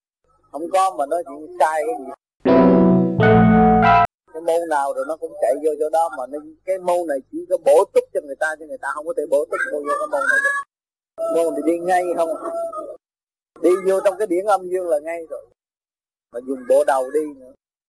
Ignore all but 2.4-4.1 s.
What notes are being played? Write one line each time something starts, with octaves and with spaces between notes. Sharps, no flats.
C3 F#3 B3 E4
A#1 A3 D#5 F#5
F5 G5 B5 E6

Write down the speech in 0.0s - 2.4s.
Không có mà nói chuyện sai cái gì.